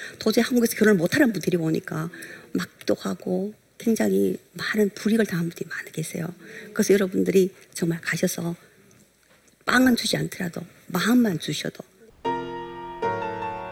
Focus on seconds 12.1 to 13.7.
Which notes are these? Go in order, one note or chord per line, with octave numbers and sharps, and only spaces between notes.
C3 F3 A#4 A#5
A2 F#3 A#4 A#5
A5
A5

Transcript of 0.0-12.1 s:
도저히 한국에서 결혼을 못하는 분들이 오니까 막기도 하고 굉장히 많은 불이익을 당한 분들이 많이 계세요. 그래서 여러분들이 정말 가셔서 빵은 주지 않더라도 마음만 주셔도